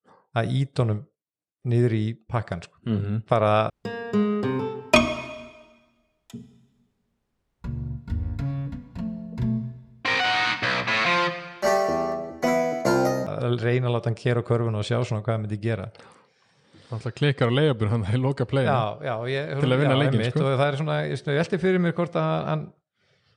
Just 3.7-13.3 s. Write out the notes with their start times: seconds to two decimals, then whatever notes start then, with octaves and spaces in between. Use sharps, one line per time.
3.85 A#3
4.13 G#3
4.43 C3
4.59 A4
4.94 D#4 C#6
7.64 C#2 A#2
8.08 G1 D#2
8.39 C#3
8.72 B3
8.95 F3 A3
9.38 B2 A3
10.06 C4 A#4
10.20 D#4 F#5
10.63 B1
10.88 A2
11.06 F3
11.63 G3 A3 G4
11.88 E2
12.43 E3 B3 E4 B4 E5
12.85 C2 C4 F4 C5
13.05 D#5